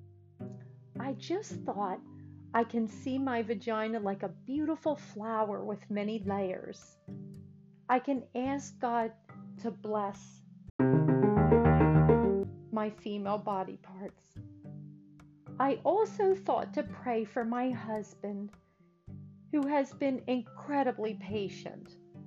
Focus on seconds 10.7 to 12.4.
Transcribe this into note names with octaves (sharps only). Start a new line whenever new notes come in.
C3
D#3
C3
G#3
D#2
A#3
D#2
D#3
D#2
A#3
G3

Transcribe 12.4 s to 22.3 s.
my female body parts. I also thought to pray for my husband, who has been incredibly patient